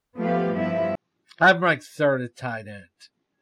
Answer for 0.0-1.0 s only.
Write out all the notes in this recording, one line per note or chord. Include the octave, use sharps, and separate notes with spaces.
F3 A3 B3 G4 B4 F5
G2 F3 G3 B3 E4 E5